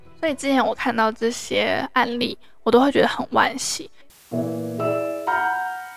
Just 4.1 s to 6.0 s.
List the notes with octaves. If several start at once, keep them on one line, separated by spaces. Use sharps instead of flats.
A#2 E3
E4 G#4 D5 E6
F#5 A#5 B5 F6 G6